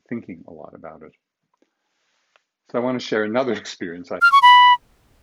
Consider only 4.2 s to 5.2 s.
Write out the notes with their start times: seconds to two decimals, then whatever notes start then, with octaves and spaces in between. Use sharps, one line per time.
4.22 F6
4.32 C#6
4.42 B5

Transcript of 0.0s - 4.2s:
thinking a lot about it. So I want to share another experience I